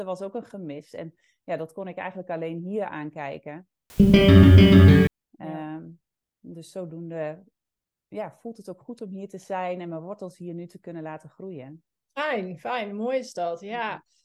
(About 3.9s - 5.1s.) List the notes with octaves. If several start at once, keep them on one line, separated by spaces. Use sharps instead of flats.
G3
G3
F#2
F#2
G3
F#2
D3